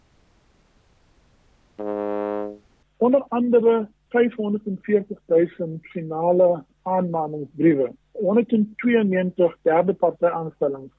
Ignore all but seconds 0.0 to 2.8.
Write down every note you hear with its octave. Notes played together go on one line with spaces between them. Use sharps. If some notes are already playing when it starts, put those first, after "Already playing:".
G#2